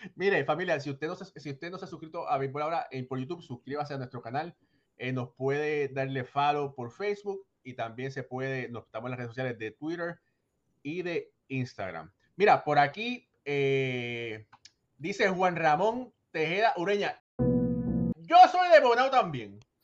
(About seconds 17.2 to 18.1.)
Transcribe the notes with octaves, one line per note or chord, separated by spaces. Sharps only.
C2 A#2 F3 B3
C2 A#2 F3